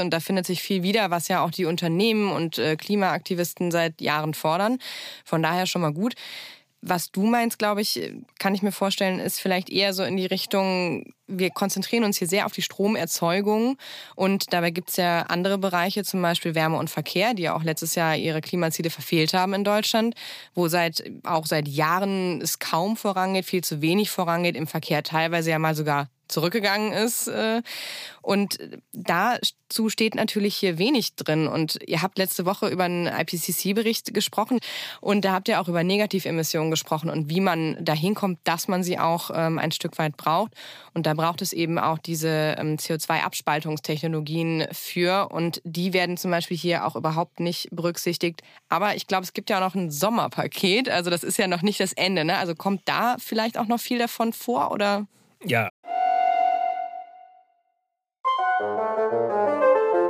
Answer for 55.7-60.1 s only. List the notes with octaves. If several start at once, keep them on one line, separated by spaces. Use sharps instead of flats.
F5 F#5
C6
F#5
G#2
A3
A3
A#2
G#3
D4
C5
A4
F3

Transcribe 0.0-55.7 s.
und da findet sich viel wieder, was ja auch die Unternehmen und äh, Klimaaktivisten seit Jahren fordern. Von daher schon mal gut. Was du meinst, glaube ich, kann ich mir vorstellen, ist vielleicht eher so in die Richtung, wir konzentrieren uns hier sehr auf die Stromerzeugung. Und dabei gibt es ja andere Bereiche, zum Beispiel Wärme und Verkehr, die ja auch letztes Jahr ihre Klimaziele verfehlt haben in Deutschland, wo seit auch seit Jahren es kaum vorangeht, viel zu wenig vorangeht, im Verkehr teilweise ja mal sogar zurückgegangen ist. Äh, und dazu steht natürlich hier wenig drin. Und ihr habt letzte Woche über einen IPCC-Bericht gesprochen und da habt ihr auch über Negativemissionen gesprochen und wie man dahin kommt, dass man sie auch ähm, ein Stück weit braucht. Und da braucht es eben auch diese ähm, CO2-Abspaltungstechnologien für. Und die werden zum Beispiel hier auch überhaupt nicht berücksichtigt. Aber ich glaube, es gibt ja auch noch ein Sommerpaket. Also das ist ja noch nicht das Ende. Ne? Also kommt da vielleicht auch noch viel davon vor oder? Ja,